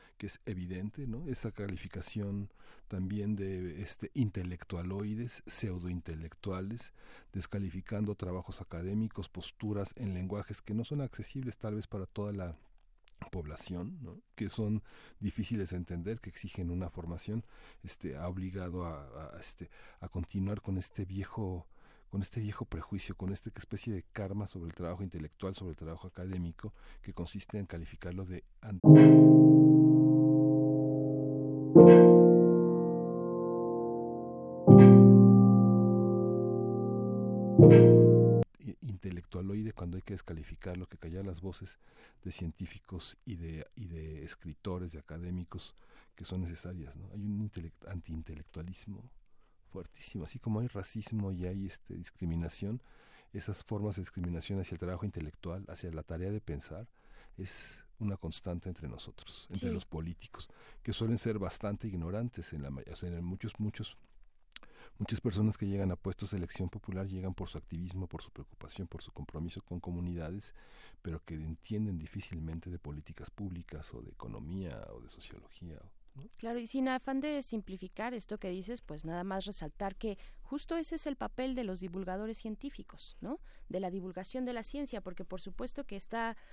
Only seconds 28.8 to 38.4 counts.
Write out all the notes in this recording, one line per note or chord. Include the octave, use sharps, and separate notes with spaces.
C3 D#3 G#3
F3 A#3 D#4 A#4
A#2 G3 C4
A#2 F3 G#3 D#4 A#4